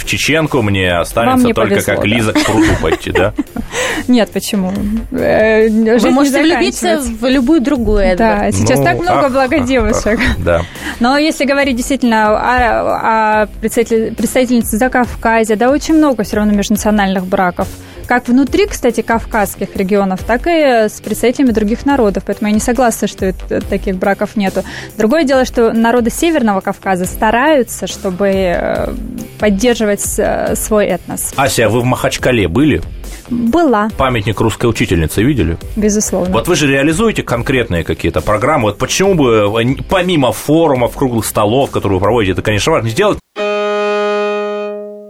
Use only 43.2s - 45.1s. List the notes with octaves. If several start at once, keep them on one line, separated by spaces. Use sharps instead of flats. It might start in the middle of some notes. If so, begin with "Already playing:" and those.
G#3 D#5